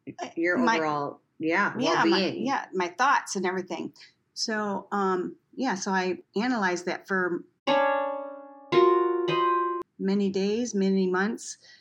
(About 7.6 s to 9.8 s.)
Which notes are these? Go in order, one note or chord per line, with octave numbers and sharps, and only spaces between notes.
C#4 D4 C#5 B5
F4 F#4 A#4
C5 D#5 B5